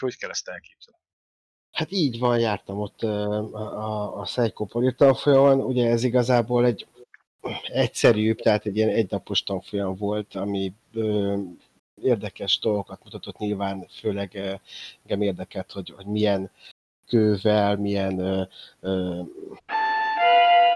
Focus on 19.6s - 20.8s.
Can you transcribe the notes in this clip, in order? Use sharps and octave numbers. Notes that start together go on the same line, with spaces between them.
A5
B4 F5